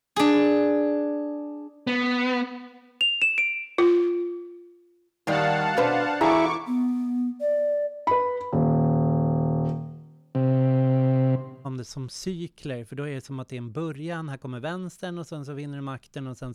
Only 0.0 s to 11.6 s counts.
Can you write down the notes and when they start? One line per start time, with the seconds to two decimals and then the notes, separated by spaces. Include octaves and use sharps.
0.16 D4 G#4
1.87 B3
3.01 F7
3.22 E7
3.38 D7
3.78 F4
5.27 D#2 D#3 G3 F5 F#5 A5
5.77 B2 D4 B4 C5 D5
6.21 E1 E4 G#4 A#5 C#6 D6
6.67 B3
7.41 D5
8.07 B4 B5
8.53 D#1
10.35 C3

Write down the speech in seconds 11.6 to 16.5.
om det som cykler, för då är det som att det är en början, här kommer vänstern och sen så vinner makten och sen